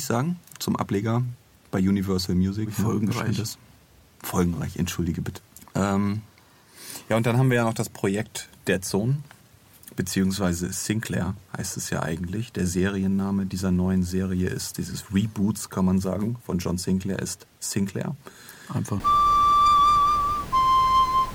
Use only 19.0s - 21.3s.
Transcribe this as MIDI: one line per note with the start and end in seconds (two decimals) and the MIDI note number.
19.04 20.40 86
20.52 21.25 84